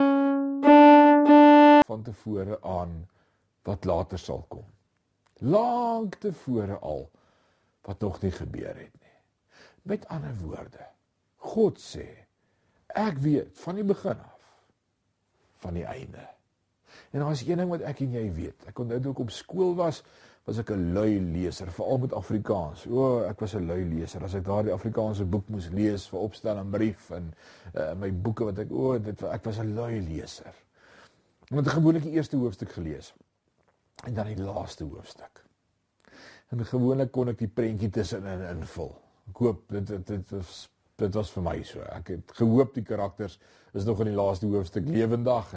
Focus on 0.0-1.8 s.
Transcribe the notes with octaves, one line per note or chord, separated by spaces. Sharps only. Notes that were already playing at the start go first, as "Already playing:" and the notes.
Already playing: C#4
D4
D4